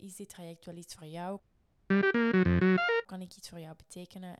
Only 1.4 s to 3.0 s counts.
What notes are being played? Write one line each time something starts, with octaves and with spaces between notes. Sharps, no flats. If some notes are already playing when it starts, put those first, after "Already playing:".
G3
G4
A#3
F#3
F2
F#3
F5
A#4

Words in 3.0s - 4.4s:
Kan ik iets voor jou betekenen?